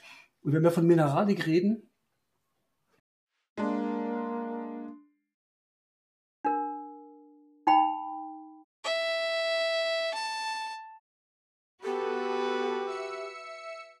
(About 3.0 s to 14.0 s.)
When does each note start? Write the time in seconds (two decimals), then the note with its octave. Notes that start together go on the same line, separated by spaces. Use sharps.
3.58 G#3 A#3 D4
6.45 D4 A#4
7.67 D#4 G5 B5
8.84 E5
10.14 A5
11.84 B3 F#4 G4 A4 B4
12.86 E5 E6 C#7